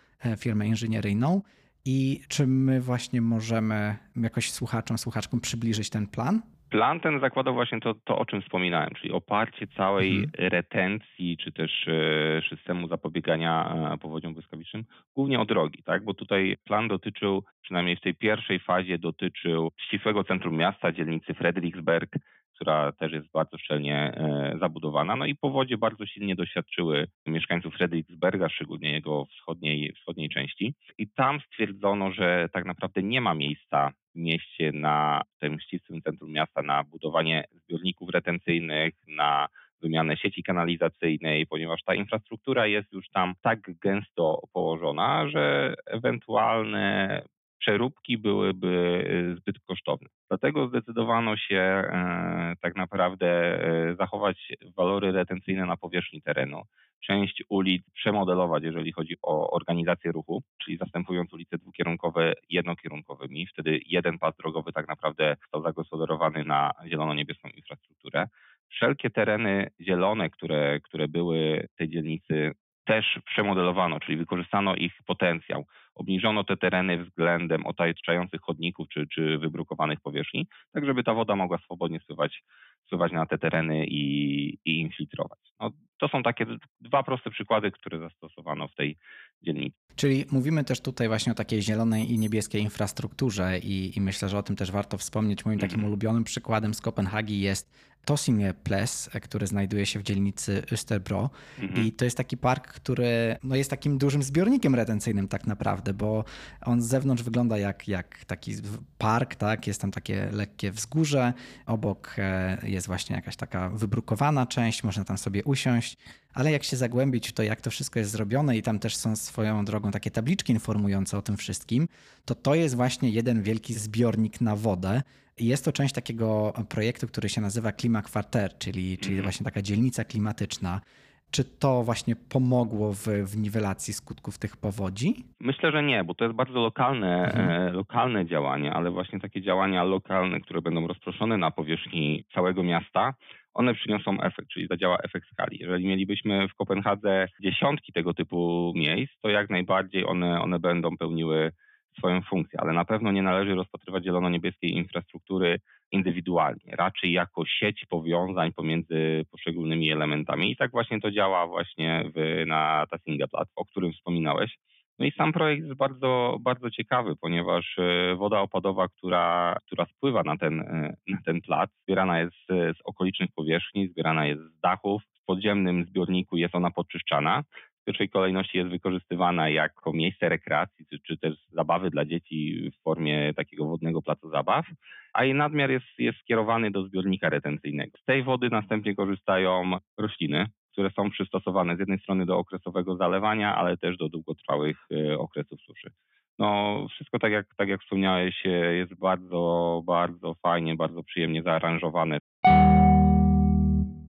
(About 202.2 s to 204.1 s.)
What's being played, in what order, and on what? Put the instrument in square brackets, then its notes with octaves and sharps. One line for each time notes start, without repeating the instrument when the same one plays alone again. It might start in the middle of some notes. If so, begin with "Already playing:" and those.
[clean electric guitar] D#2 G3 F#5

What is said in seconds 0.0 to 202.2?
e, firmę inżynieryjną. I czy my właśnie możemy jakoś słuchaczom, słuchaczkom przybliżyć ten plan? Plan ten zakładał właśnie to, to o czym wspominałem, czyli oparcie całej mhm. retencji, czy też e, systemu zapobiegania powodziom błyskawicznym, głównie o drogi, tak? Bo tutaj plan dotyczył, przynajmniej w tej pierwszej fazie dotyczył ścisłego centrum miasta, dzielnicy Frederiksberg, która też jest bardzo szczelnie e, zabudowana. No i powodzie bardzo silnie doświadczyły mieszkańców Frederiksberga, szczególnie jego wschodniej, wschodniej części. I tam stwierdzono, że tak naprawdę nie ma miejsca w mieście na tym ścisłym centrum miasta na budowanie zbiorników retencyjnych, na wymianę sieci kanalizacyjnej, ponieważ ta infrastruktura jest już tam tak gęsto położona, że ewentualne przeróbki byłyby e, zbyt kosztowne. Dlatego zdecydowano się e, tak naprawdę e, zachować walory retencyjne na powierzchni terenu. Część ulic przemodelować, jeżeli chodzi o organizację ruchu, czyli zastępując ulice dwukierunkowe jednokierunkowymi. Wtedy jeden pas drogowy tak naprawdę został zagospodarowany na zielono-niebieską infrastrukturę. Wszelkie tereny zielone, które, które były w tej dzielnicy też przemodelowano, czyli wykorzystano ich potencjał. Obniżono te tereny względem otaczających chodników czy, czy wybrukowanych powierzchni, tak żeby ta woda mogła swobodnie spływać, spływać na te tereny i, i infiltrować. No, to są takie dwa proste przykłady, które zastosowano w tej dzielnicy. Czyli mówimy też tutaj właśnie o takiej zielonej i niebieskiej infrastrukturze i, i myślę, że o tym też warto wspomnieć. Moim takim mm. ulubionym przykładem z Kopenhagi jest Tosinge Ples, który znajduje się w dzielnicy Österbro mm. i to jest taki park, który no, jest takim dużym zbiornikiem retencyjnym tak naprawdę, bo on z zewnątrz wygląda jak, jak taki park, tak? jest tam takie lekkie wzgórze, obok e, jest właśnie jakaś taka wybrukowana część, można tam sobie usiąść, ale jak się zagłębić w to, jak to wszystko jest zrobione i tam też są swoją drogą takie tabliczki informujące o tym wszystkim, to to jest właśnie jeden wielki zbiornik na wodę. I jest to część takiego projektu, który się nazywa Klima Quarter, czyli, czyli mhm. właśnie taka dzielnica klimatyczna. Czy to właśnie pomogło w, w niwelacji skutków tych powodzi? Myślę, że nie, bo to jest bardzo lokalne, mhm. e, lokalne działanie, ale właśnie takie działania lokalne, które będą rozproszone na powierzchni całego miasta, one przyniosą efekt, czyli zadziała efekt skali. Jeżeli mielibyśmy w Kopenhadze dziesiątki tego typu miejsc, to jak najbardziej one, one będą pełniły swoją funkcję, ale na pewno nie należy rozpatrywać zielono-niebieskiej infrastruktury indywidualnie, raczej jako sieć powiązań pomiędzy poszczególnymi elementami. I tak właśnie to działa właśnie w, na Tassinga o którym wspominałeś. No i sam projekt jest bardzo, bardzo ciekawy, ponieważ e, woda opadowa, która, która spływa na ten, e, na ten plac, zbierana jest z okolicznych powierzchni, zbierana jest z dachów. W podziemnym zbiorniku jest ona podczyszczana. W pierwszej kolejności jest wykorzystywana jako miejsce rekreacji, czy, czy też zabawy dla dzieci w formie takiego wodnego placu zabaw, a jej nadmiar jest, jest skierowany do zbiornika retencyjnego. Z tej wody następnie korzystają rośliny, które są przystosowane z jednej strony do okresowego zalewania, ale też do długotrwałych e, okresów suszy. No, wszystko tak jak, tak jak wspomniałeś, e, jest bardzo, bardzo fajnie, bardzo przyjemnie zaaranżowane